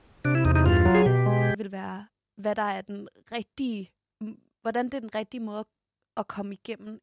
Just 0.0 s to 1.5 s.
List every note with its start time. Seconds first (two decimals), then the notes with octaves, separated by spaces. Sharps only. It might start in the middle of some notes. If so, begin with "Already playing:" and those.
0.25 C3 D4
0.35 E4
0.45 E2 D#4
0.55 D#4
0.66 G2 F4
0.85 F#3
0.95 G#4
1.06 B2 G4
1.26 G#3